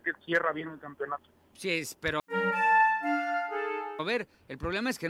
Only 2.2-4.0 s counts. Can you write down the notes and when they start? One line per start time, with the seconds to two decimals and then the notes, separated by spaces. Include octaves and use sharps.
2.30 F#3 G3 C#4 A#4
2.53 A5
3.03 D4 F5
3.50 D#4 G#4 A4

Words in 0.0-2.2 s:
que cierra bien el campeonato. Sí, es, pero